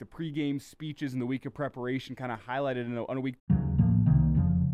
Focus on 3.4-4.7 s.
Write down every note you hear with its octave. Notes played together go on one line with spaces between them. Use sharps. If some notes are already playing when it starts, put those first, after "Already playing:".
D#2 C#3 F#3
A1 A2 F3 A#3
C2 C3 D#3 A#3
F1 F2 C#3 F3